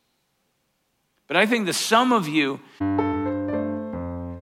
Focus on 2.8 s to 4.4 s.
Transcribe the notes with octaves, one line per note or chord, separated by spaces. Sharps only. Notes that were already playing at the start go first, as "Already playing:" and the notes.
Already playing: G2
A4
G2
C5
D5
A3 C5
F2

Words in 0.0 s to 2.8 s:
But I think that some of you,